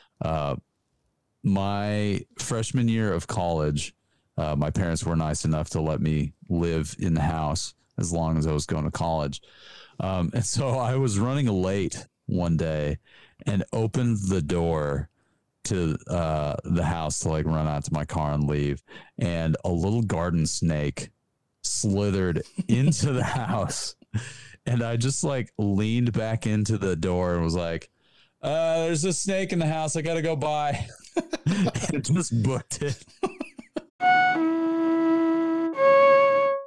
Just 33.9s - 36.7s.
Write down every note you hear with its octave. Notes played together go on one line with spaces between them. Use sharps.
F#5
E4
C#5